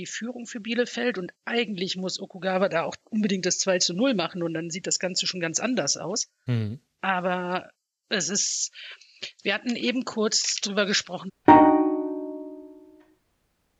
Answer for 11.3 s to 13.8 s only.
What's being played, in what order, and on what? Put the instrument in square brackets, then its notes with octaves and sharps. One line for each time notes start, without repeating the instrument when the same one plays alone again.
[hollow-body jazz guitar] D4 D#4 F#4 D#5 G5 A#5